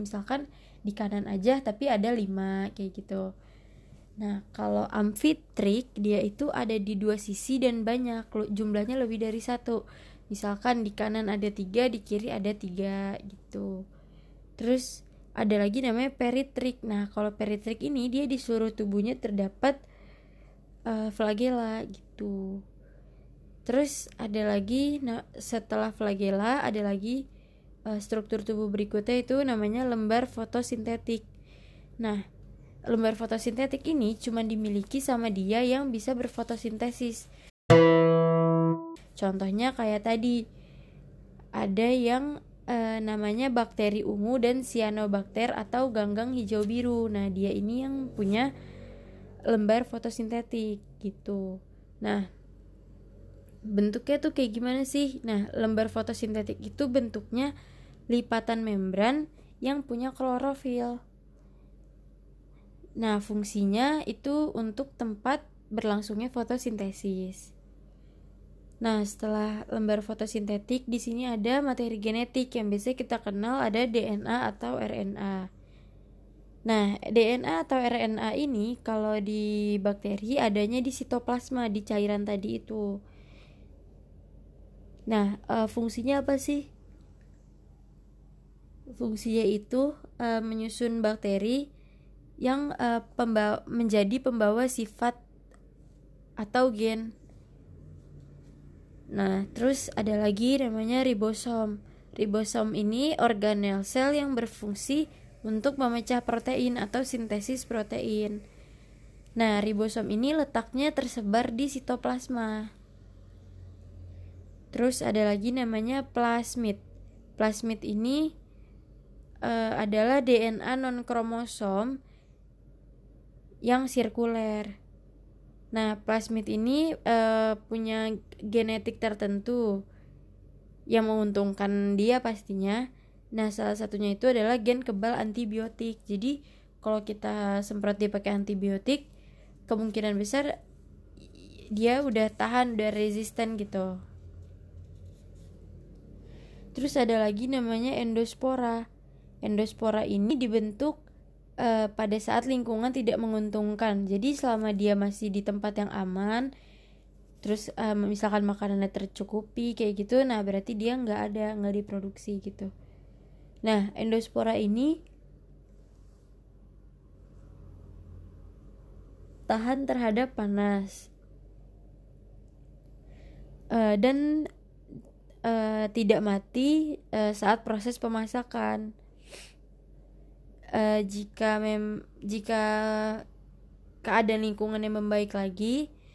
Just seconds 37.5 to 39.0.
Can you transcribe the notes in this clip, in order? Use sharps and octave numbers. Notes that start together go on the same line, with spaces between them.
E3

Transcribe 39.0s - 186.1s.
Contohnya kayak tadi ada yang uh, namanya bakteri ungu dan cyanobacter atau ganggang hijau biru. Nah, dia ini yang punya lembar fotosintetik gitu. Nah, bentuknya tuh kayak gimana sih? Nah, lembar fotosintetik itu bentuknya lipatan membran yang punya klorofil. Nah, fungsinya itu untuk tempat berlangsungnya fotosintesis. Nah, setelah lembar fotosintetik, di sini ada materi genetik yang biasa kita kenal ada DNA atau RNA. Nah, DNA atau RNA ini kalau di bakteri adanya di sitoplasma di cairan tadi itu. Nah, uh, fungsinya apa sih? Fungsinya itu uh, menyusun bakteri yang uh, pembawa, menjadi pembawa sifat atau gen. Nah, terus ada lagi namanya ribosom. Ribosom ini organel sel yang berfungsi untuk memecah protein atau sintesis protein. Nah, ribosom ini letaknya tersebar di sitoplasma. Terus ada lagi namanya plasmid. Plasmid ini uh, adalah DNA non kromosom yang sirkuler. Nah, plasmid ini uh, punya genetik tertentu yang menguntungkan dia pastinya. Nah, salah satunya itu adalah gen kebal antibiotik. Jadi, kalau kita semprot dia pakai antibiotik, kemungkinan besar dia udah tahan, udah resisten gitu. Terus ada lagi namanya endospora. Endospora ini dibentuk uh, pada saat lingkungan tidak menguntungkan. Jadi selama dia masih di tempat yang aman, terus um, misalkan makanannya tercukupi kayak gitu, nah berarti dia nggak ada nggak diproduksi gitu. Nah endospora ini tahan terhadap panas uh, dan uh, tidak mati uh, saat proses pemasakan uh, jika mem jika keadaan lingkungan yang membaik lagi